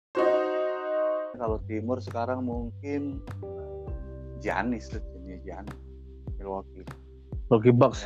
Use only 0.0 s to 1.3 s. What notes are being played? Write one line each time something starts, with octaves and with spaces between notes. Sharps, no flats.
D#4 F#4 C5